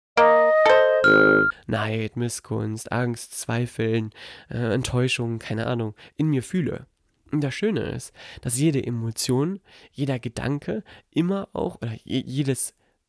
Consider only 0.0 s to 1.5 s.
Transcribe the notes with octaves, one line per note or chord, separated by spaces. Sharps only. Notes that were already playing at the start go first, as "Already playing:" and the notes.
A#3 D#5
A4 C5
G#1 F6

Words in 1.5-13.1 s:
Neid, Missgunst, Angst, Zweifeln, äh, Enttäuschung, keine Ahnung, in mir fühle? Und das Schöne ist, dass jede Emotion, jeder Gedanke immer auch, oder jedes